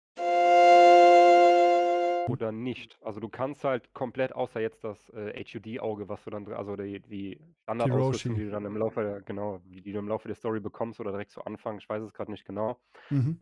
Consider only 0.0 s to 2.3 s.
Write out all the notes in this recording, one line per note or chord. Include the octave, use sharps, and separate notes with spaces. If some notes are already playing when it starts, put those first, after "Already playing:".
F4 C5 F5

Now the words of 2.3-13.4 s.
oder nicht. Also, du kannst halt komplett außer jetzt das, äh, HUD-Auge, was du dann also die die Standardausrüstung, die du dann im Laufe der genau, die du im Laufe der Story bekommst oder direkt zu Anfang, ich weiß es gerade nicht genau, Mhm.